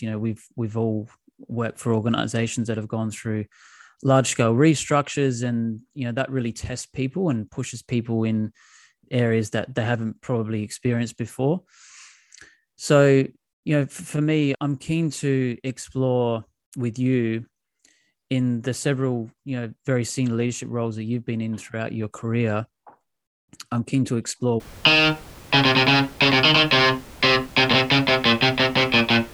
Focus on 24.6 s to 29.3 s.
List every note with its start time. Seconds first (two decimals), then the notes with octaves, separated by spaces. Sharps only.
24.86 D#3
25.54 C#3
25.65 C3
25.76 C3
25.88 C#3
26.22 C#3
26.33 C3
26.45 D#3
26.56 D#3
26.73 C3
27.24 C3
27.58 C3
27.71 A#2
27.74 C3
27.91 C#3
28.08 C3
28.26 A#2
28.42 C3
28.60 C3
28.77 C3
28.94 A#2
29.10 A#2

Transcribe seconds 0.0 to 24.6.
You know, we've we've all worked for organizations that have gone through large scale restructures and you know that really tests people and pushes people in areas that they haven't probably experienced before. So, you know, for me, I'm keen to explore with you in the several you know very senior leadership roles that you've been in throughout your career i'm keen to explore